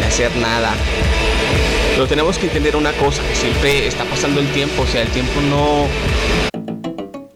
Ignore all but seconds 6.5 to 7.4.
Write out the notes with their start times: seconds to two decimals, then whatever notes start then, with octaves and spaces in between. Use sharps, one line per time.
6.54 A1
6.68 A1
6.84 E3 C4
6.99 G2
7.14 C#4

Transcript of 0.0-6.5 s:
hacer nada. Pero tenemos que entender una cosa, que siempre está pasando el tiempo, o sea, el tiempo no...